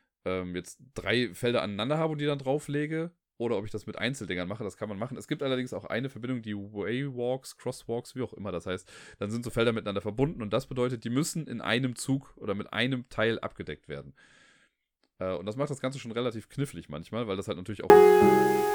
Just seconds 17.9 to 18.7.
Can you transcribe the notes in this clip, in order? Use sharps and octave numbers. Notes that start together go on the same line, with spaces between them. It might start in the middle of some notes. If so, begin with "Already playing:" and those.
Already playing: F#3 F#4 G#4
C2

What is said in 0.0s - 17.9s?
ähm, jetzt drei Felder aneinander habe und die dann drauflege oder ob ich das mit Einzeldingern mache, das kann man machen. Es gibt allerdings auch eine Verbindung, die Waywalks, Crosswalks, wie auch immer das heißt. Dann sind so Felder miteinander verbunden und das bedeutet, die müssen in einem Zug oder mit einem Teil abgedeckt werden. Äh, und das macht das Ganze schon relativ knifflig manchmal, weil das halt natürlich auch